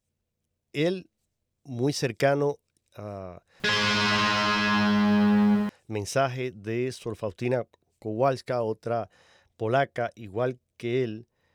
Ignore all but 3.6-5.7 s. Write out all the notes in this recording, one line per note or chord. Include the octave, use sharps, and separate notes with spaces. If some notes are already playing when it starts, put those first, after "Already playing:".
G#3 C5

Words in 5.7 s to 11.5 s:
mensaje de Sor Faustina Kowalska, otra polaca igual que él,